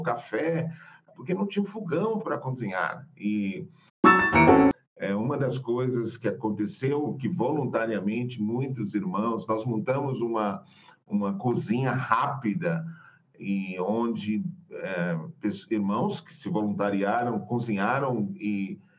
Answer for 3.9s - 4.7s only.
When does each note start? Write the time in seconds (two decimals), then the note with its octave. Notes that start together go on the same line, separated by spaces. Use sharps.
4.04 F#3 C#6 E6 A6 E7
4.19 A6
4.33 D#2 E3 A#5 C#7 D7
4.47 A1 C4 C#4 F#4 A4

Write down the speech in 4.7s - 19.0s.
é uma das coisas que aconteceu, que voluntariamente muitos irmãos, nós montamos uma, uma cozinha rápida, e onde é, irmãos que se voluntariaram, cozinharam e